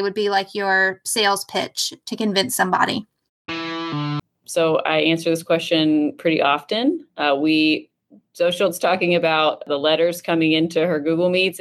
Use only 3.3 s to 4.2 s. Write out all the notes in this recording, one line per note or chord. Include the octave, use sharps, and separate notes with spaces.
E3
D3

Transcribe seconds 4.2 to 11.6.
So I answer this question pretty often. Uh, we so Schultz talking about the letters coming into her Google Meets.